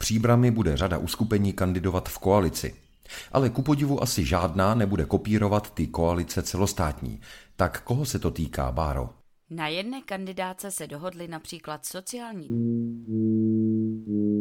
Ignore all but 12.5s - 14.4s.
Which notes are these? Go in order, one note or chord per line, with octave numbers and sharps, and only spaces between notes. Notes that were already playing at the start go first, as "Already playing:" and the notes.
Already playing: A#2
A2
G#2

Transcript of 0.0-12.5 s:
Příbrami bude řada uskupení kandidovat v koalici. Ale ku podivu asi žádná nebude kopírovat ty koalice celostátní. Tak koho se to týká, Báro? Na jedné kandidáce se dohodli například sociální